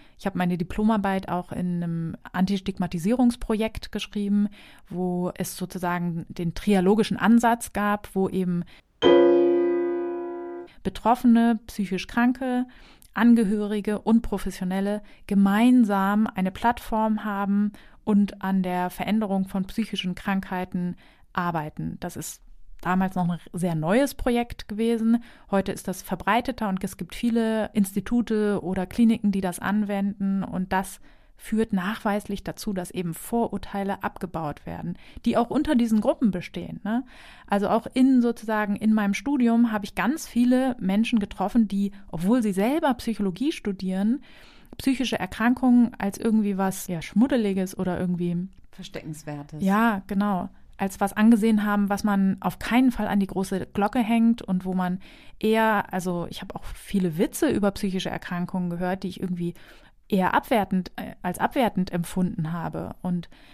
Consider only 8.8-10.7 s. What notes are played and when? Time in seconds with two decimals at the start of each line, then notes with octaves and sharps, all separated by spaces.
9.02 F3 C#4 B4 G7